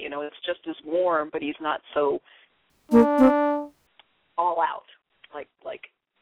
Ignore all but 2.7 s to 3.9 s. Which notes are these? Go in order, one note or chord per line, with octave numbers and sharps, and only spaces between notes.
A#3 D4
C4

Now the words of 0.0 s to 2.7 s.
You know, it's just as warm, but he's not so